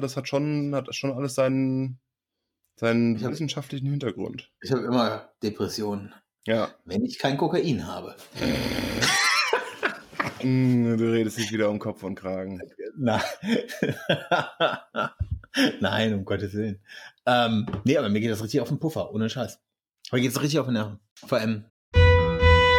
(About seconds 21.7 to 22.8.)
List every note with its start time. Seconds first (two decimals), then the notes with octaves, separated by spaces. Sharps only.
21.95 F2 B4
22.18 E2
22.41 E2 B4